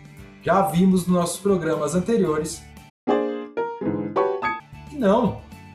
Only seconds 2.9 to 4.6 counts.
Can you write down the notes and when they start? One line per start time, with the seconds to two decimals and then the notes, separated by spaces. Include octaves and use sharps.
3.07 A#3 D4 G#4 C5 D5
3.57 A#4
3.81 G#2 D3 E3 G#3
4.16 F#4 G4 B4 C#5 A5 C#6
4.42 A5 D#6 G#6 C#7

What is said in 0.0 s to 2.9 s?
Já vimos nos nossos programas anteriores